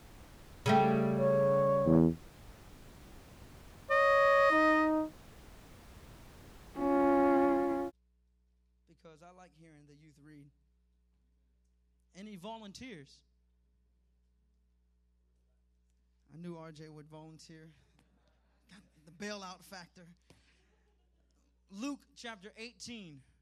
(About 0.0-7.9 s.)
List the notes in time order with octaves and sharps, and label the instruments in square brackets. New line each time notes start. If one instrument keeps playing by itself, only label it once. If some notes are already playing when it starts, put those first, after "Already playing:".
[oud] C#3 G3 A3
[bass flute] C#5
[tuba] E2
[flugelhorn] C#5 [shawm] D#5
[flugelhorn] D#4
[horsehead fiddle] C#4 F4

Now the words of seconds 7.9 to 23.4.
because I like hearing the youth read. Any volunteers? I knew RJ would volunteer. the bailout factor. Luke chapter 18,